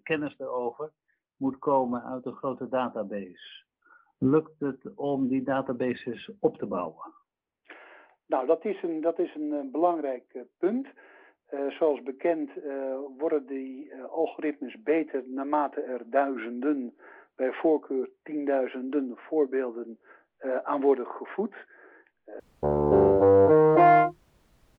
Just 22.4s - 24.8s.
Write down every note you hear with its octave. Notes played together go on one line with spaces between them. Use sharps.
D2
G2
G2
D#3
D#3 F4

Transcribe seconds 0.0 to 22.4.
kennis daarover, moet komen uit een grote database. Lukt het om die databases op te bouwen? Nou, dat is een, dat is een, belangrijk uh, punt. Uh, zoals bekend worden die algoritmes beter naarmate er duizenden, bij voorkeur tienduizenden voorbeelden aan worden gevoed.